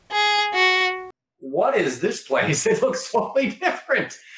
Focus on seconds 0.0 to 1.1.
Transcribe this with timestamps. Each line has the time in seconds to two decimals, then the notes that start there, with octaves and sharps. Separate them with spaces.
0.12 G#4
0.54 F#4